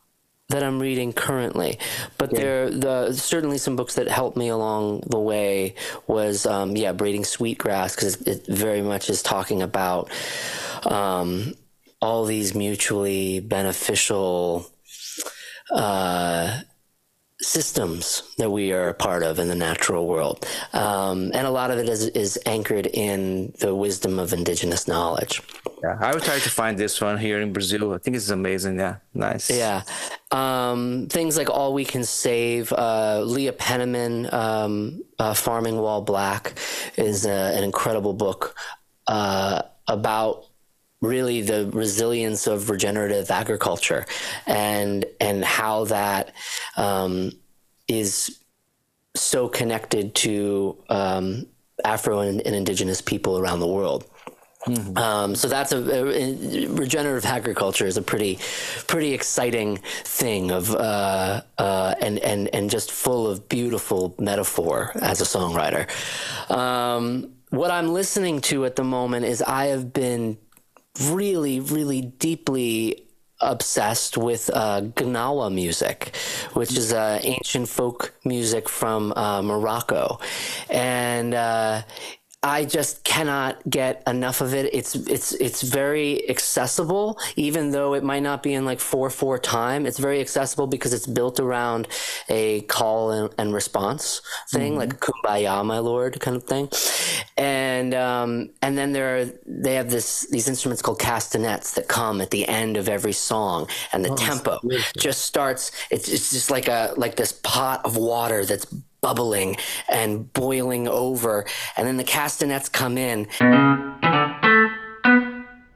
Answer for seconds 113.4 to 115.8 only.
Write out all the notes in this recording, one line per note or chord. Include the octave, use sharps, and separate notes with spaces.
B2
C#3
E3
D3
A3
B3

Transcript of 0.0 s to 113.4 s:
that I'm reading currently, but yeah. there the certainly some books that helped me along the way was um, yeah braiding sweetgrass because it very much is talking about um, all these mutually beneficial. Uh, systems that we are a part of in the natural world. Um, and a lot of it is, is anchored in the wisdom of indigenous knowledge. Yeah, I would try to find this one here in Brazil. I think it's amazing. Yeah, nice. Yeah. Um, things like All We Can Save, uh, Leah Penniman, um, uh, Farming While Black is uh, an incredible book uh, about really the resilience of regenerative agriculture and and how that um, is so connected to um, Afro and, and, indigenous people around the world. Mm-hmm. Um, so that's a, a, regenerative agriculture is a pretty pretty exciting thing of uh, uh, and and and just full of beautiful metaphor as a songwriter. Um, what I'm listening to at the moment is I have been really, really deeply obsessed with uh, Gnawa music, which is uh, ancient folk music from uh, Morocco, and uh, I just cannot get enough of it. It's it's it's very accessible, even though it might not be in like four four time. It's very accessible because it's built around a call and, and response thing, mm-hmm. like "Kumbaya, my lord" kind of thing. And um, and then there are they have this these instruments called castanets that come at the end of every song, and the oh, tempo just starts. It's it's just like a like this pot of water that's bubbling and boiling over. And then the castanets come in